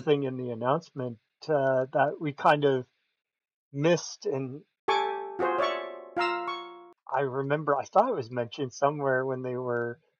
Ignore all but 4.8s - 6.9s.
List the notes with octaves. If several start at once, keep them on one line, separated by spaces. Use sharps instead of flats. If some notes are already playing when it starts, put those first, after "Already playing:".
G4 A4 G#5 C#6 D6
F4 F#4 G#4 C5
C#5 D5 E5 C#6
F4 F5 A#5 E6
C#6